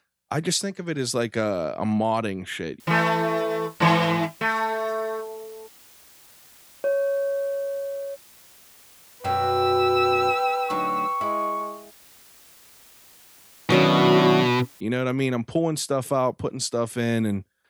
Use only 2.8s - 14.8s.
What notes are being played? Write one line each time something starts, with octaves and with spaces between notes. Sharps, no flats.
E3 A3
G#2 E3
A3
C#5
F#2 B2 F#3 B4 G5 E6
D2 F#3 D#4 C#6
G#3 E4
B2 D#3 F#3 C#4 D4 E4 F#4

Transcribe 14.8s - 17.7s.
You know what I mean? I'm pulling stuff out, putting stuff in and